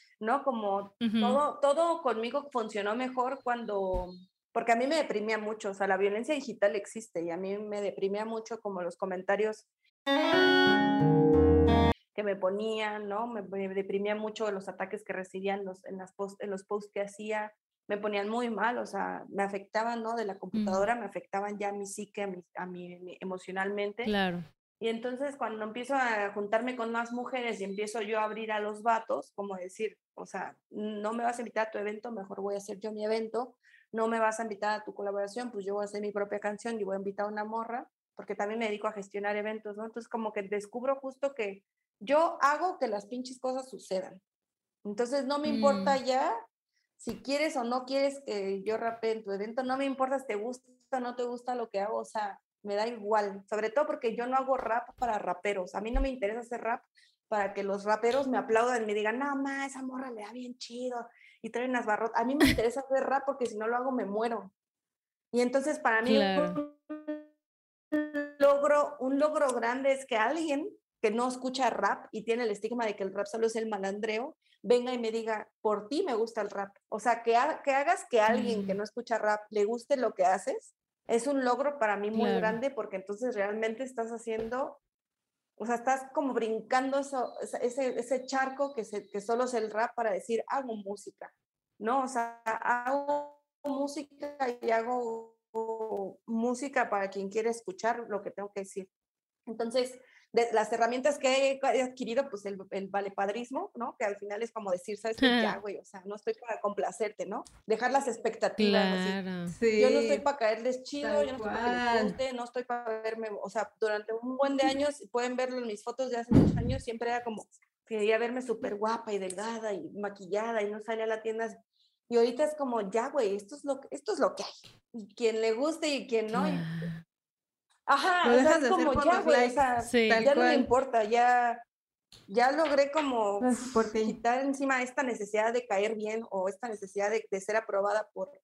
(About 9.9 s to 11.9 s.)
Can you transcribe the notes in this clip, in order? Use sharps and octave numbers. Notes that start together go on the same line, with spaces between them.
C#4
D#4
E4
C#4 F#4
G#3
D#3
E2
G#3 A#3